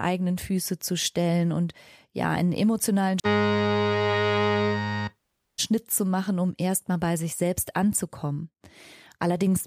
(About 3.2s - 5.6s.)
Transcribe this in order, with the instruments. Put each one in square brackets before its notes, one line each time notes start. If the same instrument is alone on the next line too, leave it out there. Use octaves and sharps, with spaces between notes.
[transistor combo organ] G#2 A#5 [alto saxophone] G#3